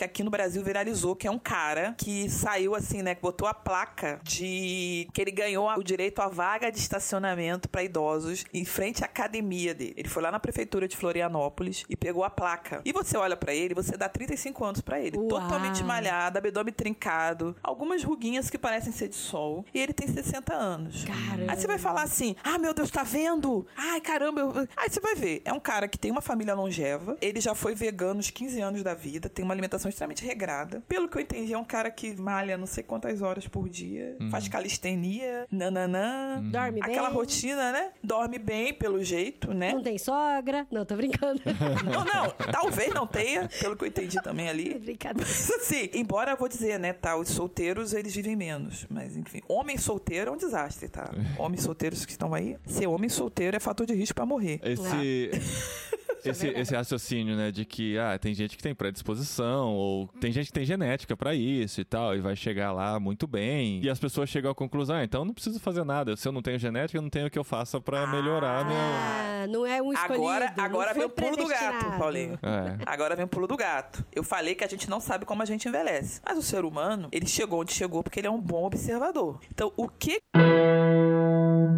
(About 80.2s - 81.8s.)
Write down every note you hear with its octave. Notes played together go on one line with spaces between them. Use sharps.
E3 B4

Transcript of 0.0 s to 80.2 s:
aqui no Brasil viralizou, que é um cara que saiu assim, né, que botou a placa de que ele ganhou o direito à vaga de estacionamento para idosos em frente à academia dele. Ele foi lá na prefeitura de Florianópolis e pegou a placa. E você olha pra ele, você dá 35 anos pra ele, Uau. totalmente malhado, abdômen trincado, algumas ruguinhas que parecem ser de sol, e ele tem 60 anos. Caramba. Aí você vai falar assim: ah, meu Deus, tá vendo? Ai, caramba. Eu... Aí você vai ver. É um cara que tem uma família longeva. Ele já foi vegano uns 15 anos da vida. Tem uma alimentação extremamente regrada. Pelo que eu entendi, é um cara que malha não sei quantas horas por dia. Faz calistenia, nananã. Dorme Aquela bem. rotina, né? Dorme bem, pelo jeito, né? Não tem sogra. Não, tô brincando. Não, não. Talvez não tenha, pelo que eu entendi também ali. Brincadeira. Mas assim, embora eu vou dizer, né, tá, os solteiros eles vivem menos, mas enfim, homem solteiro é um desastre, tá? Homens solteiros que estão aí, ser homem solteiro é fator de risco pra morrer. Esse. É Esse, esse raciocínio, né, de que ah, tem gente que tem predisposição, ou tem gente que tem genética pra isso e tal, e vai chegar lá muito bem. E as pessoas chegam à conclusão, ah, então não preciso fazer nada. Se eu não tenho genética, eu não tenho o que eu faça pra melhorar a minha. Ah, não é um escolhido. Agora, agora vem o pulo do gato. Paulinho. É. Agora vem o pulo do gato. Eu falei que a gente não sabe como a gente envelhece. Mas o ser humano, ele chegou onde chegou porque ele é um bom observador. Então, o que